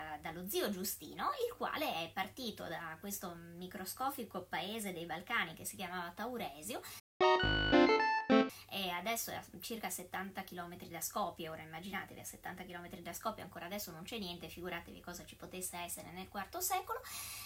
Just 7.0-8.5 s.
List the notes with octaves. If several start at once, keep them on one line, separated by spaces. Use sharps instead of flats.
F#4 D#5 A#5
G#1 F#6
C4 D4 F4
A4 C7
A5
A3 C4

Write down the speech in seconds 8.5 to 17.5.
e adesso è a circa 70 km da Skopje, ora immaginatevi a 70 km da Scopia ancora adesso non c'è niente, figuratevi cosa ci potesse essere nel IV secolo,